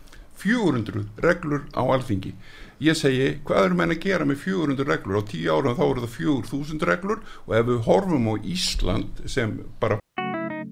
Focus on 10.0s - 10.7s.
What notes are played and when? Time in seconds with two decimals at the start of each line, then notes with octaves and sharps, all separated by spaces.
10.18 C#3 F#3 A3 C#4 F#4
10.34 E4
10.50 D#4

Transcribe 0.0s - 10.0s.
400 reglur á alþingi. Ég segi hvað eru menn að gera með 400 reglur? Á 10 ára þá eru það 4000 reglur og ef við horfum á Ísland sem bara